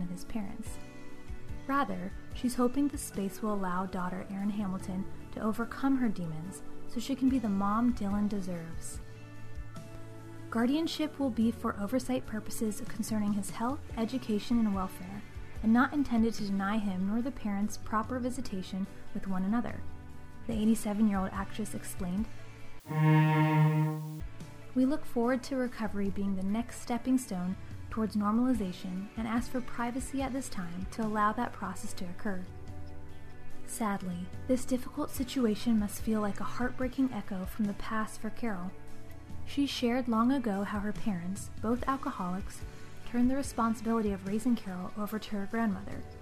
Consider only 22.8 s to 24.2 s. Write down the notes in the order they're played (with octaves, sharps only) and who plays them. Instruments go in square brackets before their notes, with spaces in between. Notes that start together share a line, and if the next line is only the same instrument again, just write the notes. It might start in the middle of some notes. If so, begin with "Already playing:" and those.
[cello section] D#3